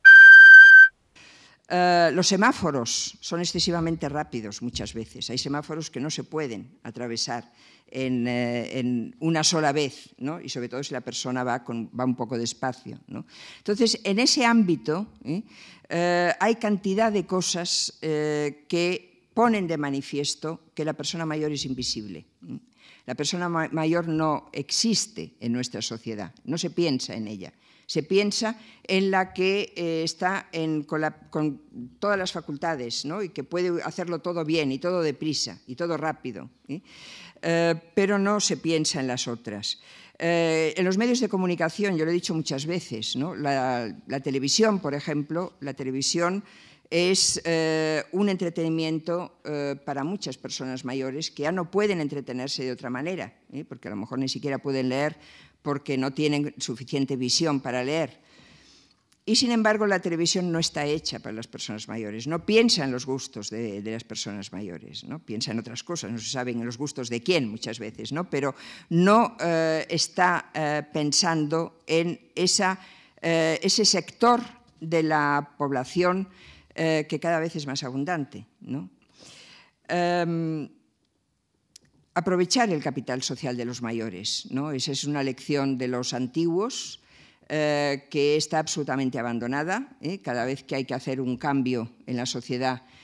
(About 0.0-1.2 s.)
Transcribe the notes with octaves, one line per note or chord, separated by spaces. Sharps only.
G6